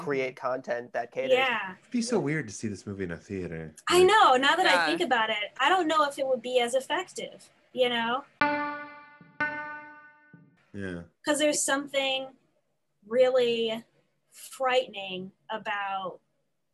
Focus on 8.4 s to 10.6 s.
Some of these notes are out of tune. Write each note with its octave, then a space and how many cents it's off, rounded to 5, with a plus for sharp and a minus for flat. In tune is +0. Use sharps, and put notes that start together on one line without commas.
D4 -10
D4 +25